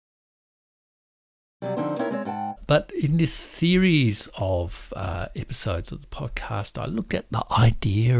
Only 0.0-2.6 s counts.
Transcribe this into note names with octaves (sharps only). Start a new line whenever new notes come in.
C3 F#3 G3
D3 F3 C4 D#4 C5
C4 D#4 E4 A#4 C#5
G#3 C4 C#5
G#2 F#5 G5 A5